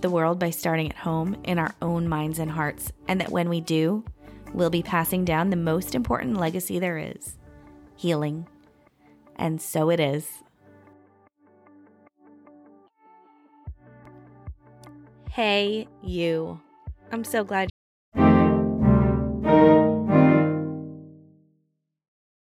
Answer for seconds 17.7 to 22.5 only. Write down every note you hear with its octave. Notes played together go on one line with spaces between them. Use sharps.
F2 D#3 A3 C4 G4
D2 C3 G3
G2 D#3 A3 D#4 A#4
D#3 G3 C4 F4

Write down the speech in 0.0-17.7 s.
the world by starting at home in our own minds and hearts, and that when we do, we'll be passing down the most important legacy there is healing. And so it is. Hey, you. I'm so glad